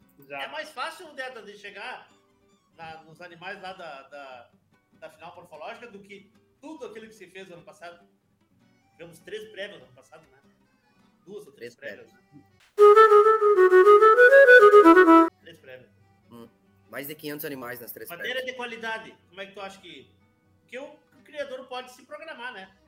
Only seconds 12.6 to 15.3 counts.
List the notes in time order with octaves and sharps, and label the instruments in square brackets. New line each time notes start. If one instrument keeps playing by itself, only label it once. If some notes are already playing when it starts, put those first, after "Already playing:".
[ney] G#4
A4
G#4
A4
G#4
F#4
F#4
G#4
A4
B4
C#5
B4
G#4
G#4
E4
F#4
E4